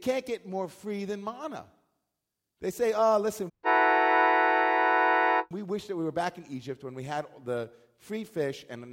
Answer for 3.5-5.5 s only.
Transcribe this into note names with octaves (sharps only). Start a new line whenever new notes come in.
E4 F#4 A4 B4 A#5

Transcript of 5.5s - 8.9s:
we wish that we were back in Egypt when we had the free fish and,